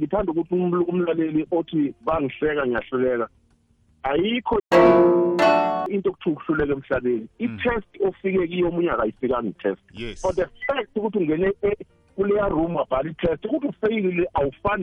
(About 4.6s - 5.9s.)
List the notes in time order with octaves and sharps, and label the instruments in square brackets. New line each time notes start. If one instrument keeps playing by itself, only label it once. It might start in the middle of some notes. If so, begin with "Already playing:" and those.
[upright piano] F3 [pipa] A#3 C#4 E4
[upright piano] F#3
F3
[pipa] A3 D4 F#4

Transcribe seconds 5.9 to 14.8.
into okuthiwa ukuhluleka emhlabeni. I-test ofike kiyo omunye akayifikanga i-test. Yes. For the fact ukuthi ungene e- kuleya room wabhala i-test ukuthi ufeyile awufani